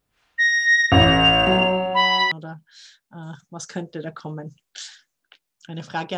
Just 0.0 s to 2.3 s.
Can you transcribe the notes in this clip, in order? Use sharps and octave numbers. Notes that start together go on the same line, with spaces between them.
A#6
A1 F7
F#3
B5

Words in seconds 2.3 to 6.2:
oder äh, was könnte da kommen? Eine Frage